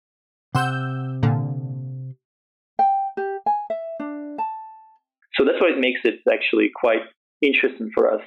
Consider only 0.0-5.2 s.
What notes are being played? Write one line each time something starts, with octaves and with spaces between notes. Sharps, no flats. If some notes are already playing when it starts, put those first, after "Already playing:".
C3 F#5 C6 E6 G6
A#2 D3
G5
G4
G#5
E5
D4
A5